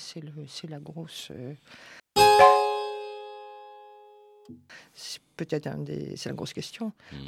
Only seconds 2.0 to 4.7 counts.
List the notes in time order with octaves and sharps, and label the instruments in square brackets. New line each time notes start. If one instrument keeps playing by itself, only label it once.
[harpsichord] G#4 C5 G#5
[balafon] C#5 F#5 C6